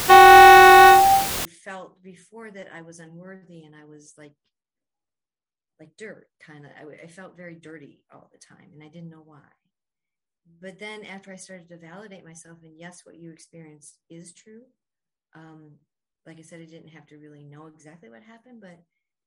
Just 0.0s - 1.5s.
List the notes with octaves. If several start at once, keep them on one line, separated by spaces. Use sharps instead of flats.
F#4 G5